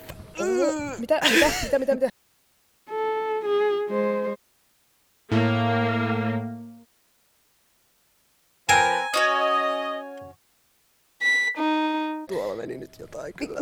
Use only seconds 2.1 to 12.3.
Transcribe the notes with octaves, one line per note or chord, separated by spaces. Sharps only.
A4
G#4
G#3 C5
A2 A#3
F3 C4 A#4 B4 G#5 A5
C#4 F#4 C#5 D#5
B6
D#4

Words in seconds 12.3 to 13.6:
Tuolla meni nyt jotain kyllä.